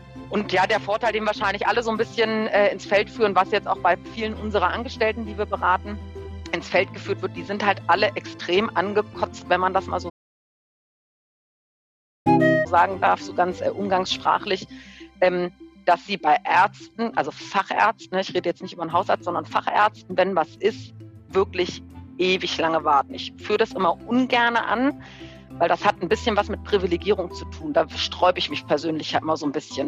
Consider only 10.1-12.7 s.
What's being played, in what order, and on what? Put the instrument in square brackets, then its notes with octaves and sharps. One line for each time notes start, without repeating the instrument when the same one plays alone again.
[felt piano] C3 E3 C4 [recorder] G#5
[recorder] D#5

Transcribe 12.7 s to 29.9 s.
sagen darf, so ganz äh, umgangssprachlich, ähm, dass sie bei Ärzten, also Fachärzten, ich rede jetzt nicht über einen Hausarzt, sondern Fachärzten, wenn was ist, wirklich ewig lange warten. Ich führe das immer ungerne an, weil das hat ein bisschen was mit Privilegierung zu tun. Da sträube ich mich persönlich halt immer so ein bisschen.